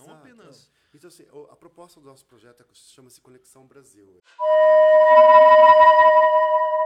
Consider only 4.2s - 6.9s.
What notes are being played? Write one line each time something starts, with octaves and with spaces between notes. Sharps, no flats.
D#5 B5